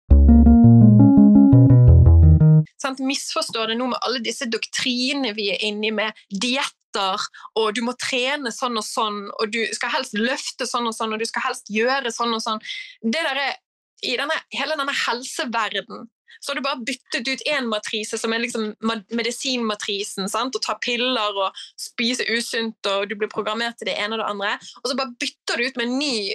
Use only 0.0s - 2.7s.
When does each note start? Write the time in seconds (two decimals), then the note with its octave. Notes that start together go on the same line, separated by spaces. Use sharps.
0.11 C#2
0.28 A#3
0.46 A#3
0.64 A#2
0.81 G#3
0.99 C#4
1.17 G#3
1.35 C#4
1.52 B2
1.70 B2
1.88 E2
2.06 E2
2.23 D#3
2.40 D#3